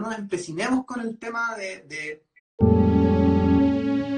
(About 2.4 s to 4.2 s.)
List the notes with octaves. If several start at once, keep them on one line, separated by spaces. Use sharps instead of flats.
F2 A2 G3 G#3 A#3 C#4 A4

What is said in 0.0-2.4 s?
nos empecinemos con el tema de, de,